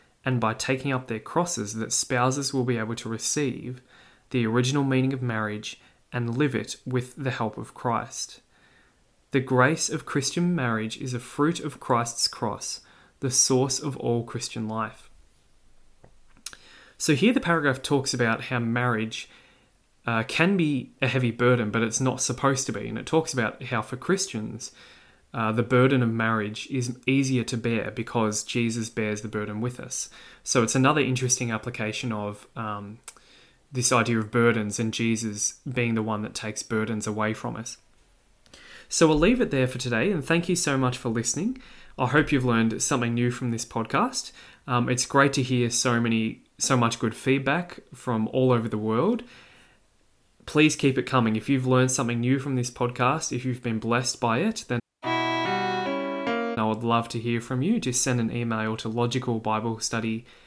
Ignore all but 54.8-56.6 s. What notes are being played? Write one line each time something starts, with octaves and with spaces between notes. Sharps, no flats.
B2 E4
G3 F#4
C#4 E4
A#3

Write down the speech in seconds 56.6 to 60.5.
I would love to hear from you. Just send an email to logicalbiblestudy